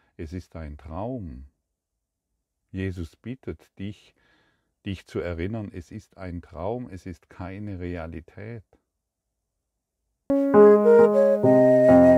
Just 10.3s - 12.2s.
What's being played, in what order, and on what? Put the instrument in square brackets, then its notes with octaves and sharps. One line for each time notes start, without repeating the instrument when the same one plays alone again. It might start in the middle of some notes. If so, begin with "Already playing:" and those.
Already playing: [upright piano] C#4
[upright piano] G#3 [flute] G#4
[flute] A#4
[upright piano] G#3
[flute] C#5
[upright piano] C3 [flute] D#5
[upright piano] F2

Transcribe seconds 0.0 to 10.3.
es ist ein Traum. Jesus bittet dich, dich zu erinnern, es ist ein Traum, es ist keine Realität.